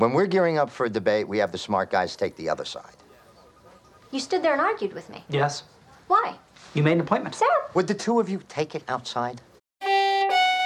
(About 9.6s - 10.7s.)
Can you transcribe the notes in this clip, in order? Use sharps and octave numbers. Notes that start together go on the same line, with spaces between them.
G4
F#5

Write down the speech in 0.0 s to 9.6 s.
When we're gearing up for a debate, we have the smart guys take the other side. You stood there and argued with me. Yes. Why? You made an appointment. Sarah! Would the two of you take it outside?